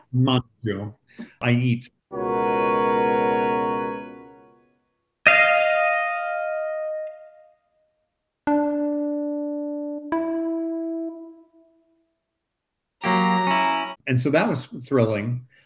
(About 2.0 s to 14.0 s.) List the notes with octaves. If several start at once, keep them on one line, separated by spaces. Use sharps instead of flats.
C#2 B2 F#4 A#4 B4 C#5
D#5 F5
D4
E4
F#3 A#3 G4 A#5
C#4 E4